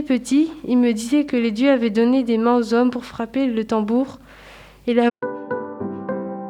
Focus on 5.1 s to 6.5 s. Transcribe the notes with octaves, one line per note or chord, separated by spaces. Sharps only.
A3 D4 G4 B4
A3 D4 G4 B4
G3 C4 E4 G4
G3 C4 E4 G4 C5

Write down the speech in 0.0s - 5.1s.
petit, il me disait que les dieux avaient donné des mains aux hommes pour frapper le tambour et la